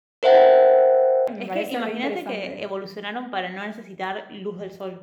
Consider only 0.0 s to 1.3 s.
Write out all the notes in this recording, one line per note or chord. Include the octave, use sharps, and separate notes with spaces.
A#4 C5 E5 F#5 G5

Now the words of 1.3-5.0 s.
y me Es parece que imagínate que evolucionaron para no necesitar luz del sol.